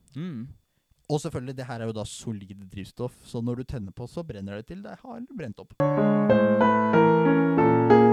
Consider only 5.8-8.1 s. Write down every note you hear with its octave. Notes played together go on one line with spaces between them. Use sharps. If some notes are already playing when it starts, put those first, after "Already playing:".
Already playing: D3 C#5
G#3
A2 C5
A3 B4
E3 A#4
C#4
A#2 A4
A#3 G#4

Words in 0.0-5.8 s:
Mm. Og selvfølgelig, det her er jo da solid drivstoff, så når du tenner på, så brenner det til det har brent opp.